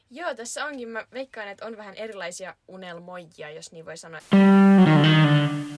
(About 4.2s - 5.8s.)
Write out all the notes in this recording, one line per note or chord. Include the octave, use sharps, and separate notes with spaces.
G3
F#3
D#3
D3
D#3
D3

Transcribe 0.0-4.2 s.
Joo, tässä onkin. Mä veikkaan, että on vähän erilaisia unelmoijia, jos niin voi sanoa.